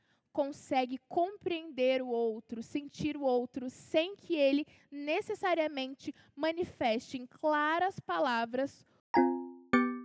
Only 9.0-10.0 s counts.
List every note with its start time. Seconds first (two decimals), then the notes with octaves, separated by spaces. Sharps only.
9.14 C4 F4 G#5 A#5
9.73 B3 G4 D6 G6 A6 C#7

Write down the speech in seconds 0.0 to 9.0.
consegue compreender o outro, sentir o outro, sem que ele necessariamente manifeste em claras palavras